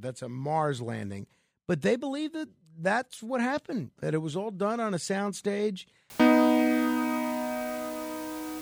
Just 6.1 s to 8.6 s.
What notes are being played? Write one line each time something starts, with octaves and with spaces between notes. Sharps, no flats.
B3 D#4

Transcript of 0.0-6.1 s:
That's a Mars landing, but they believe that that's what happened. That it was all done on a soundstage.